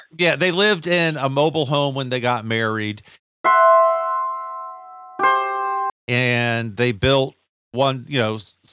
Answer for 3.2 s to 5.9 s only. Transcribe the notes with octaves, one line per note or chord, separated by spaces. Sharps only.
E5 F#5 C6
G4 C5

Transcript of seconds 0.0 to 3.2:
yeah, they lived in a mobile home when they got married,